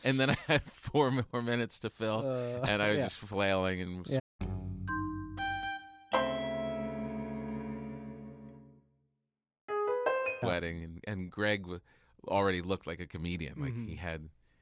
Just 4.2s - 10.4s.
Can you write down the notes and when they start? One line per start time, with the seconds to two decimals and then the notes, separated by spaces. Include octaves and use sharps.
4.41 G1 F#2
4.88 D#4 C6 G6
5.38 G5
6.13 D2 C#3 C4 E5 C6
9.68 G#4
9.87 B4
10.06 C5
10.26 D#7